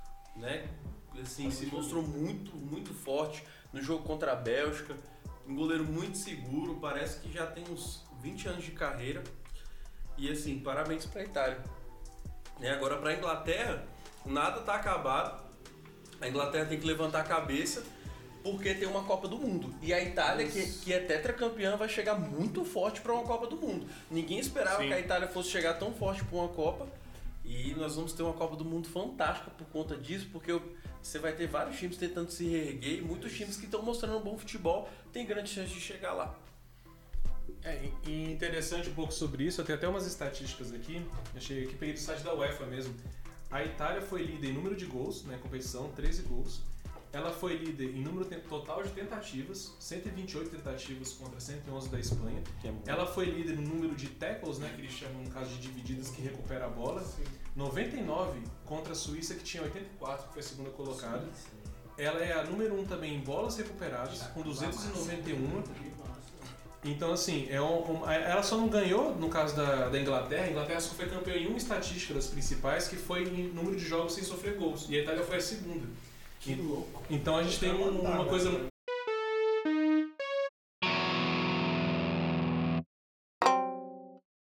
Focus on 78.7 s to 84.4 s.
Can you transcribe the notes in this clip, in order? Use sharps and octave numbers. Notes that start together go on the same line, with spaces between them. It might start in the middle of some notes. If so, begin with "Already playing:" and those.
B4
A4
D#4
C#5
E2 F#3
F#3 G3 C4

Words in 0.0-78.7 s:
né? Assim, se mostrou muito, muito forte no jogo contra a Bélgica. Um goleiro muito seguro, parece que já tem uns 20 anos de carreira. E assim, parabéns pra Itália. E agora pra Inglaterra, nada tá acabado. A Inglaterra tem que levantar a cabeça porque tem uma Copa do Mundo. E a Itália, que, que é tetracampeã, vai chegar muito forte pra uma Copa do Mundo. Ninguém esperava Sim. que a Itália fosse chegar tão forte pra uma Copa. E nós vamos ter uma Copa do Mundo fantástica por conta disso, porque você vai ter vários times tentando se reerguer e muitos times que estão mostrando um bom futebol têm grande chance de chegar lá. É, e interessante um pouco sobre isso, eu tenho até umas estatísticas aqui, achei aqui, peguei do site da UEFA mesmo. A Itália foi líder em número de gols na competição, 13 gols. Ela foi líder em número total de tentativas, 128 tentativas contra 111 da Espanha. Que é. Ela foi líder no número de tackles, né, que eles chamam no caso de divididas, que recupera a bola. 99 contra a Suíça, que tinha 84, que foi a segunda colocada. Ela é a número 1 um também em bolas recuperadas, com 291. Então, assim, é um- um- ela só não ganhou no caso da, da Inglaterra. A Inglaterra só foi campeã em uma estatística das principais, que foi em número de jogos sem sofrer gols. E a Itália foi a segunda. Que louco. Então a gente tem um- uma coisa.